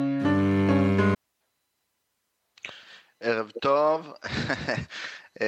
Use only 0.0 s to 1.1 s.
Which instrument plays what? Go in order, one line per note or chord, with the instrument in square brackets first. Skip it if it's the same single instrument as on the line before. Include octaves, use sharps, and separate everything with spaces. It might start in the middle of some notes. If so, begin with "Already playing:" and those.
Already playing: [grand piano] C#3 C#4
[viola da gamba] G2 [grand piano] D3 D4
[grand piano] C#3 C#4
G#3